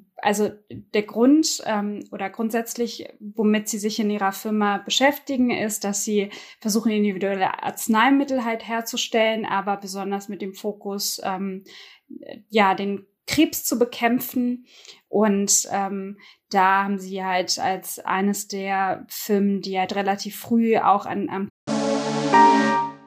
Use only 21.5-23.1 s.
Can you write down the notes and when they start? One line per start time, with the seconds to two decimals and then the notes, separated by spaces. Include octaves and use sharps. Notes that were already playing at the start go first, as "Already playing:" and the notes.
21.67 D3 A3 C#4
22.33 G4 A#5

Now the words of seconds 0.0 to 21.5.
also der Grund ähm, oder grundsätzlich, womit sie sich in ihrer Firma beschäftigen, ist, dass sie versuchen, individuelle Arzneimittel halt herzustellen, aber besonders mit dem Fokus, ähm, ja, den Krebs zu bekämpfen. Und ähm, da haben sie halt als eines der Firmen, die halt relativ früh auch an, am